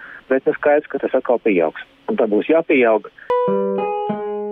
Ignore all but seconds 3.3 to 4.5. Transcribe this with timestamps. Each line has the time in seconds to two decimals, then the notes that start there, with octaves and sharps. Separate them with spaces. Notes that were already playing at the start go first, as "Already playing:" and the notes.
Already playing: B4
3.48 G3
3.78 G#4
4.09 G#3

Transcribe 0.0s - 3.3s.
bet nu skaidrs, ka tas atkal pieaugs. Un tā būs jāpieaug